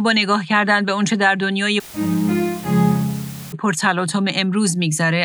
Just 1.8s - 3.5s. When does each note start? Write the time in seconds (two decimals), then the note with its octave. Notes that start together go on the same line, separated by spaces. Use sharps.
1.94 G#2 F3 G#3 D#4
2.28 F4
2.64 F2 C#3 G#3 G#4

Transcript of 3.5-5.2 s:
پرتلاطم امروز میگذره